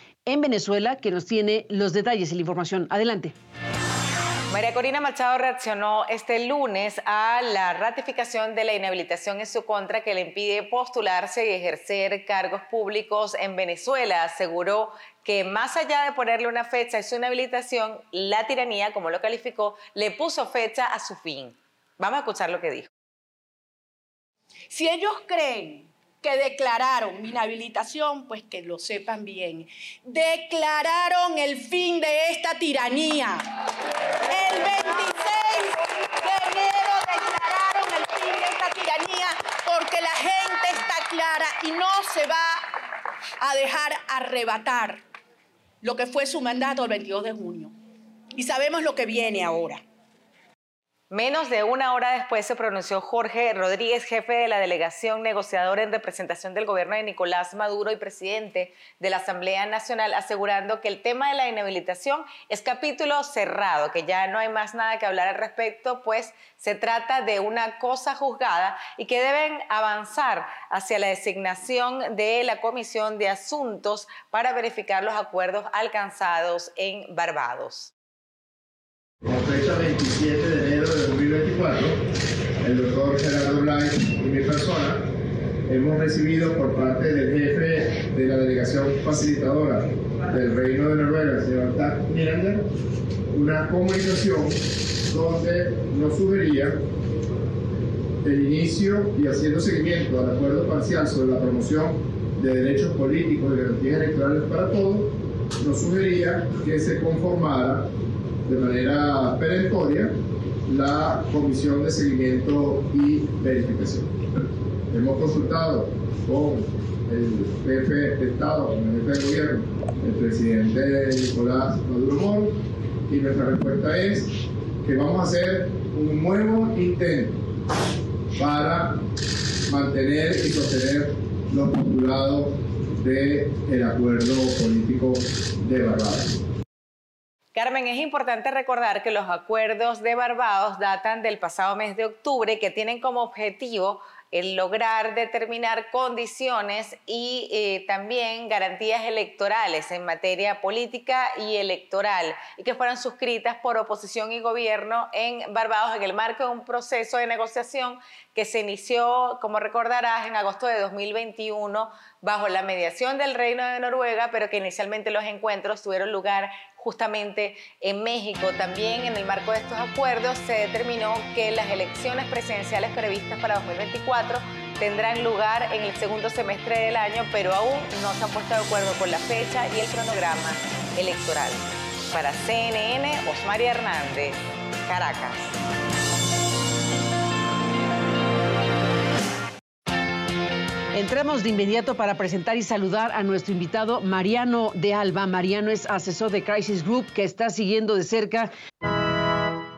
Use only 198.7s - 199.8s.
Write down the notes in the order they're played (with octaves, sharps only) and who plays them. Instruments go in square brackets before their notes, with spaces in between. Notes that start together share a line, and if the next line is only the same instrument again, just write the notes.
[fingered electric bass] C2 F#2 B2 [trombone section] E3 [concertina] G#3 [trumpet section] E4 E5 B5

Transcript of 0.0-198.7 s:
en Venezuela, que nos tiene los detalles y la información. Adelante. María Corina Machado reaccionó este lunes a la ratificación de la inhabilitación en su contra que le impide postularse y ejercer cargos públicos en Venezuela. Aseguró que más allá de ponerle una fecha a su inhabilitación, la tiranía, como lo calificó, le puso fecha a su fin. Vamos a escuchar lo que dijo. Si ellos creen que declararon mi inhabilitación, pues que lo sepan bien. Declararon el fin de esta tiranía. El 26 de enero declararon el fin de esta tiranía porque la gente está clara y no se va a dejar arrebatar lo que fue su mandato el 22 de junio. Y sabemos lo que viene ahora. Menos de una hora después se pronunció Jorge Rodríguez, jefe de la delegación negociadora en representación del gobierno de Nicolás Maduro y presidente de la Asamblea Nacional, asegurando que el tema de la inhabilitación es capítulo cerrado, que ya no hay más nada que hablar al respecto, pues se trata de una cosa juzgada y que deben avanzar hacia la designación de la Comisión de Asuntos para verificar los acuerdos alcanzados en Barbados. Con fecha 27 de enero de 2024, el doctor Gerardo Blay y mi persona hemos recibido por parte del jefe de la delegación facilitadora del Reino de Noruega, el señor Dag Mierner, una comunicación donde nos sugería el inicio y haciendo seguimiento al acuerdo parcial sobre la promoción de derechos políticos y garantías electorales para todos, nos sugería que se conformara de manera perentoria la Comisión de Seguimiento y Verificación. Hemos consultado con el jefe de Estado, con el jefe de gobierno, el presidente Nicolás Maduro Moro, y nuestra respuesta es que vamos a hacer un nuevo intento para mantener y sostener los postulados del acuerdo político de Barbados. Carmen, es importante recordar que los acuerdos de Barbados datan del pasado mes de octubre que tienen como objetivo el lograr determinar condiciones y eh, también garantías electorales en materia política y electoral y que fueron suscritas por oposición y gobierno en Barbados en el marco de un proceso de negociación que se inició, como recordarás, en agosto de 2021 bajo la mediación del Reino de Noruega, pero que inicialmente los encuentros tuvieron lugar justamente en México. También en el marco de estos acuerdos se determinó que las elecciones presidenciales previstas para 2024 tendrán lugar en el segundo semestre del año, pero aún no se han puesto de acuerdo con la fecha y el cronograma electoral. Para CNN, Osmaria Hernández, Caracas. Entremos de inmediato para presentar y saludar a nuestro invitado Mariano de Alba. Mariano es asesor de Crisis Group que está siguiendo de cerca